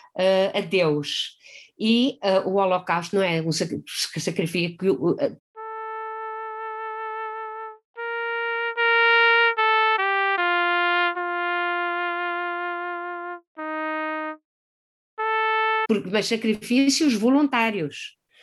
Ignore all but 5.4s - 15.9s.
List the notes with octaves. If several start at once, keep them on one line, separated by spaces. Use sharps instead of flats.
A4
A#4
A#4
A4
G4
F4
F4
D#4
A4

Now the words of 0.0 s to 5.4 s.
uh, a Deus. E uh, o Holocausto não é um sacrifício, uh,